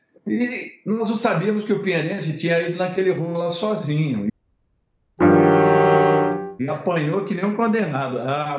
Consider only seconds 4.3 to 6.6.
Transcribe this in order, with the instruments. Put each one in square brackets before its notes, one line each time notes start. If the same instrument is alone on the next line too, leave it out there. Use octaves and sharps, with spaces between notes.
[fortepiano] G2 F3 [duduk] D#3 [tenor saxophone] F#3 [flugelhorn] G4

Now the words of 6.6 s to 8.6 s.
e apanhou que nem um condenado. Ah,